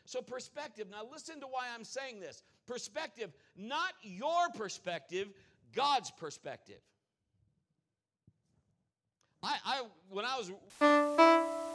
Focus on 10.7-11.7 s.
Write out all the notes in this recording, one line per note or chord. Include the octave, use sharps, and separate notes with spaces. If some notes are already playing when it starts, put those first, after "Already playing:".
D4
E4